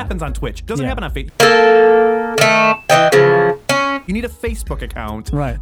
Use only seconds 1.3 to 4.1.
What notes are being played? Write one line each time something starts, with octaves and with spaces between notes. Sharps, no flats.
A#3 A4
D#3 A3
E3 F3 D#5 G5
C#3 E3 F3
C#4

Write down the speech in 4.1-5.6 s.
You need a Facebook account Right.